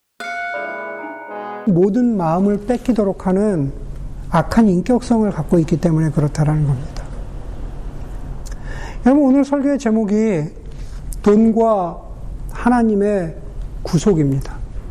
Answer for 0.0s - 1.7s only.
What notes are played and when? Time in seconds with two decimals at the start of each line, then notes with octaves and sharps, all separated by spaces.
0.20 F5 F#6 C#7
0.53 A#1 G#3 E4 A4 D5 B5
0.98 D#4 G#5 A#5
1.28 B2 G#3 C5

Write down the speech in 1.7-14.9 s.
모든 마음을 뺏기도록 하는 악한 인격성을 갖고 있기 때문에 그렇다라는 겁니다. 여러분 오늘 설교의 제목이 돈과 하나님의 구속입니다.